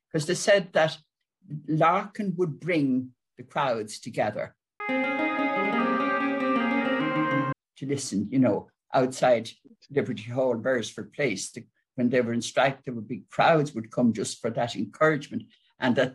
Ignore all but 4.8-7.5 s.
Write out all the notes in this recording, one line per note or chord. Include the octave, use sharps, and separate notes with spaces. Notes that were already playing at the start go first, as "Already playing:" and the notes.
Already playing: G#4
C4
C#4
D#4
C#4
G3
G#3
A#3
C4 G4
C#4 G4
C#4 G4
C4 G4
A#3 G#4
C#4
C4 A#4
D#3 C5
D#3
C5
C#3